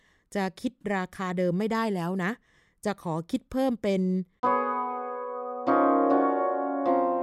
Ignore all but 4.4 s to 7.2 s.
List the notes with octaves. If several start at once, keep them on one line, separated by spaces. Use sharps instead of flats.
B3 G#4 C#5
F3 C#4 D#4 A#4
C#4 F#4 D5
F3 C4 A#5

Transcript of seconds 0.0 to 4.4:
จะคิดราคาเดิมไม่ได้แล้วนะจะขอคิดเพิ่มเป็น